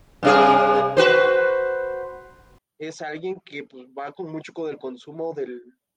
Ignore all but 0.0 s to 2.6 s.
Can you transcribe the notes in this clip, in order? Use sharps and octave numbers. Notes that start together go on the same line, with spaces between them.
G2 C3 G#4
F#4 B4 C5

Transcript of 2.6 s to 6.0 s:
es alguien que pues, va con mucho con el consumo del,